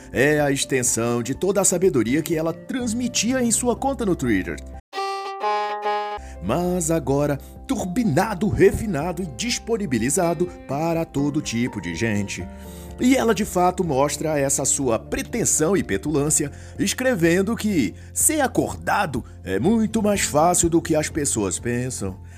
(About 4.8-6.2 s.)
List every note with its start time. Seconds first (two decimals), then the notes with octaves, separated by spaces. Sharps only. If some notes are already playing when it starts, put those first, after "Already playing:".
4.93 G4
5.41 G#3
5.83 G#3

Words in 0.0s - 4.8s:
É a extensão de toda a sabedoria que ela transmitia em sua conta no Twitter,